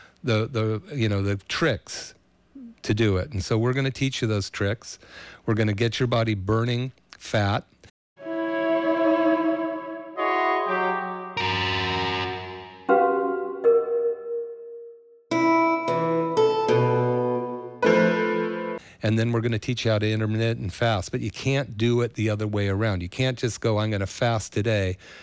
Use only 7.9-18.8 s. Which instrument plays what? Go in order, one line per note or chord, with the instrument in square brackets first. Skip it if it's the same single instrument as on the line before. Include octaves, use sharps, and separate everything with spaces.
[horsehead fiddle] E4 C#5
[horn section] E4 F#4 G#4 C#5 D#5 C6
F#3 G4
[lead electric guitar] F#4 A#4
[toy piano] C#4 F#4 G4 B4 F5
A#4 D#5
[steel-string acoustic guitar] E4
E3
A4
B2
[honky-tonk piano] F3 A3 B4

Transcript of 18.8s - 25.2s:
and then we're going to teach you how to intermittent fast. But you can't do it the other way around. You can't just go, I'm going to fast today